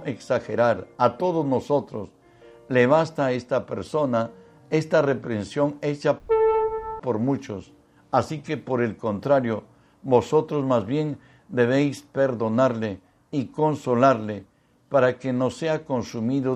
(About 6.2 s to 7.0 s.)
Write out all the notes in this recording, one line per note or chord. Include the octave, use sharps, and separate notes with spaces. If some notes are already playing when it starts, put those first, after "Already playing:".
A4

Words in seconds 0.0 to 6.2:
exagerar, a todos nosotros le basta a esta persona esta reprensión hecha